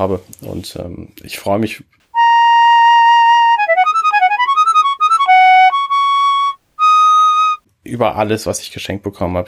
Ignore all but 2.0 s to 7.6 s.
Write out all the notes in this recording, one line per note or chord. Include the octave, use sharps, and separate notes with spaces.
A#5
G#5
E5
F#5
D#6
E6
D#6
G#5
F#5
G#5
B5
C#6
D#6
E6
D#6
C#6
D#6
E6
C#6
F#5
C#6
C#6
D#6